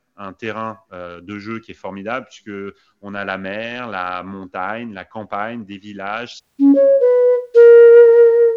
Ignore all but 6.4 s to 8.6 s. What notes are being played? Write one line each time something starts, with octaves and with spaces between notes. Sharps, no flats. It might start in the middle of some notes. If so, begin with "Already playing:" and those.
C#4
C#5
B4
A#4